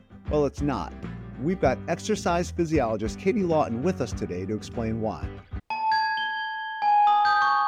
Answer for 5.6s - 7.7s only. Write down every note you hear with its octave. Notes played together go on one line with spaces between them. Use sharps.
A5
G#6
G7
G#5
D#6
G6
C#6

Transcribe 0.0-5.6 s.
Well, it's not. We've got exercise physiologist Katie Lawton with us today to explain why.